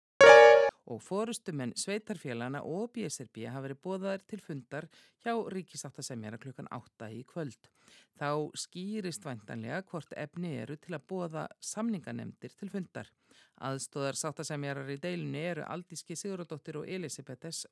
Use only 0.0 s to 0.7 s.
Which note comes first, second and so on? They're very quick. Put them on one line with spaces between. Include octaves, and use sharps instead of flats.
C#5 A#4 D5 G#5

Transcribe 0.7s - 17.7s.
og fórustumenn sveitarfélana og BSRB hafa verið bóðaðir til fundar hjá ríkisáttasemjara klukkan 8 í kvöld. Þá skýrist væntanlega hvort efni eru til að bóða samninganemdir til fundar. Aðstóðar sáttasemjarar í deilinu eru Aldíski Siguradóttir og Elisabeth S.